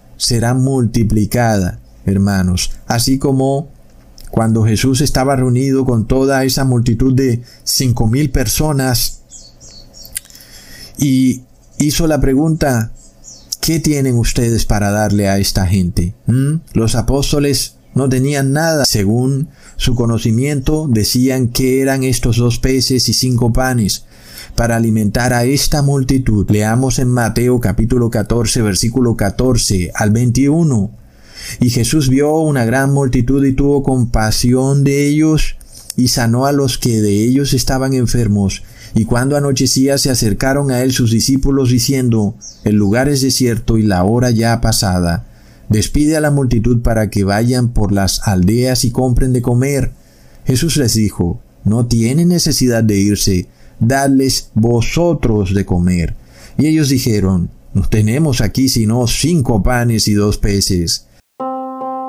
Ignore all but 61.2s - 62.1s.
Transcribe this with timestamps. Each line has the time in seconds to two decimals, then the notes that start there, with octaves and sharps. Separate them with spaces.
61.40 C4
61.81 C4